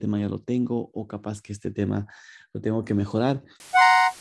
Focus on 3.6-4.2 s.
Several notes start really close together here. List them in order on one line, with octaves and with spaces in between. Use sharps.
F#5 C6 A#5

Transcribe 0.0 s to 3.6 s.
tema ya lo tengo o capaz que este tema lo tengo que mejorar.